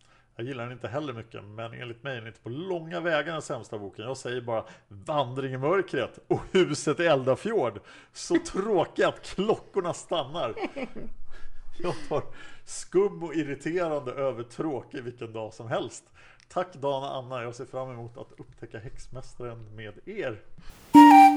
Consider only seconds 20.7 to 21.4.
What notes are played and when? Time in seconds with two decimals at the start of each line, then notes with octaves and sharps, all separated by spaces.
20.95 D4 A#5
21.11 G5